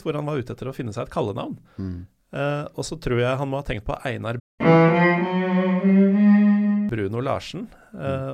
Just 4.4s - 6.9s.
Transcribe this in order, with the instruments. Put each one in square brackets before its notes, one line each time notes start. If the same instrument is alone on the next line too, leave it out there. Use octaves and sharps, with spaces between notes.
[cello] E3
F3
F#3
G3
G#3